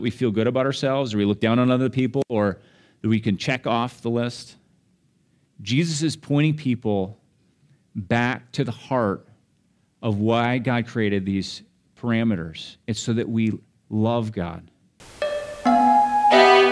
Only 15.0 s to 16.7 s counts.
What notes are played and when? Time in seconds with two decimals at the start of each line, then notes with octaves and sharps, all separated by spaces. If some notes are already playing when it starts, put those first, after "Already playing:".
15.22 D5
15.66 B3 F5 G#5
16.02 G#5
16.32 B3 G4 D#5 E5 G5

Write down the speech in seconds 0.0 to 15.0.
we feel good about ourselves, or we look down on other people, or that we can check off the list? Jesus is pointing people back to the heart of why God created these parameters. It's so that we love God,